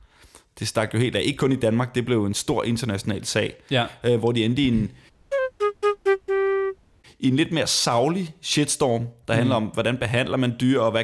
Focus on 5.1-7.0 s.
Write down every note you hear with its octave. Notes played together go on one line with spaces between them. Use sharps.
C#5
C5
G#4
G#4
G4
G4